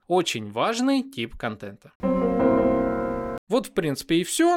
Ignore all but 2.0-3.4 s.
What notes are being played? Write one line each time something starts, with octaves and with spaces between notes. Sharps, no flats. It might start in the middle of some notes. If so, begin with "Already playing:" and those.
F#3 C4
A#3
C2 C4
C4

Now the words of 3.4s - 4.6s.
Вот, в принципе, и все.